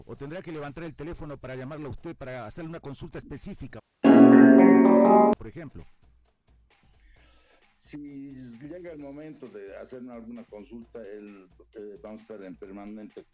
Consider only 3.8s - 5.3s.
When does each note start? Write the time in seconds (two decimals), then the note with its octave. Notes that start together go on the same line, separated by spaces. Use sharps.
4.04 B2 A#3 C#4 E4 G#4 C#5
4.32 C3
4.58 F#3
4.85 G3
5.05 G#3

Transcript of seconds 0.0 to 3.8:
¿O tendrá que levantar el teléfono para llamarlo a usted para hacerle una consulta específica,